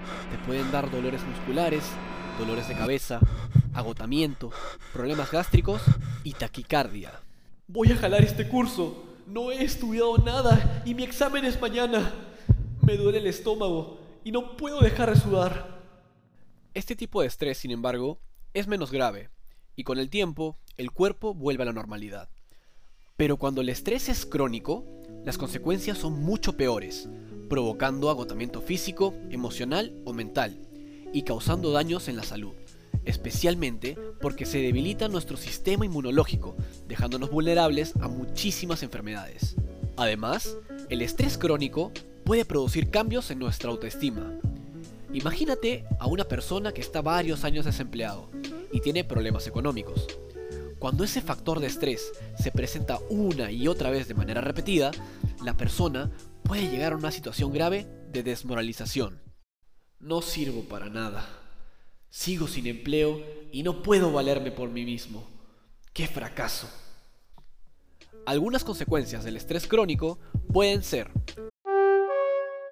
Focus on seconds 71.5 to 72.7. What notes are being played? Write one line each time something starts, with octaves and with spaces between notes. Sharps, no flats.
G4
C#5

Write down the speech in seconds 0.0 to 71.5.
Te pueden dar dolores musculares, dolores de cabeza, agotamiento, problemas gástricos y taquicardia. Voy a jalar este curso. No he estudiado nada y mi examen es mañana. Me duele el estómago y no puedo dejar de sudar. Este tipo de estrés, sin embargo, es menos grave, y con el tiempo el cuerpo vuelve a la normalidad. Pero cuando el estrés es crónico, las consecuencias son mucho peores, provocando agotamiento físico, emocional o mental, y causando daños en la salud, especialmente porque se debilita nuestro sistema inmunológico, dejándonos vulnerables a muchísimas enfermedades. Además, el estrés crónico puede producir cambios en nuestra autoestima. Imagínate a una persona que está varios años desempleado y tiene problemas económicos. Cuando ese factor de estrés se presenta una y otra vez de manera repetida, la persona puede llegar a una situación grave de desmoralización. No sirvo para nada. Sigo sin empleo y no puedo valerme por mí mismo. ¡Qué fracaso! Algunas consecuencias del estrés crónico pueden ser